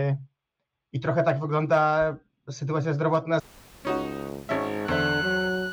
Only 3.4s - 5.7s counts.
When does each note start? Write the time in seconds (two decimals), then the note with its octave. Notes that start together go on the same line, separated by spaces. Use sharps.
3.85 C#2 C#4 D#4 F#4
4.49 G#1 G#2 C#4 E5
4.88 E2 D3 C5 E5 F#6
5.23 F#3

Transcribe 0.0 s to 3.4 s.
i trochę tak wygląda sytuacja zdrowotna